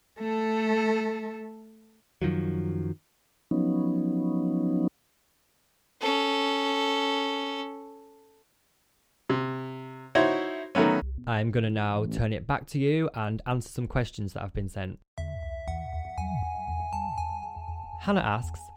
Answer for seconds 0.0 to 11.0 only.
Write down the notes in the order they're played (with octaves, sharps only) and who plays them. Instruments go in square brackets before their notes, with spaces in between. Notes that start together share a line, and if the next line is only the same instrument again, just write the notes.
[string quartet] A3 A4
[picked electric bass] F#2 D#3 F3 F#3
[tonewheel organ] F3 F#3 B3 C#4 D#4
[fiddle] C#4 A4
[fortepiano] C3
D#4 E4 F#4 C5 C#5
D#3 F#3 A3 B3 C#4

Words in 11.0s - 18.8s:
I'm going to now turn it back to you and answer some questions that have been sent. Hannah asks